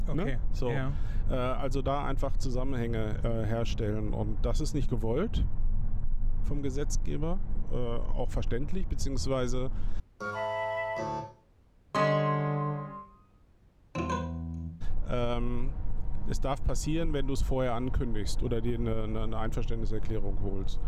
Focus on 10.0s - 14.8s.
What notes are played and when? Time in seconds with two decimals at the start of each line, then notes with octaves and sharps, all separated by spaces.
10.21 G#2 C#6 F6
10.34 E5 A5 B5
10.97 D2 A2 A5
11.95 D3 G3 G#3 C#4 C6 D#6
13.95 E2 C4 F4
14.10 B4 C5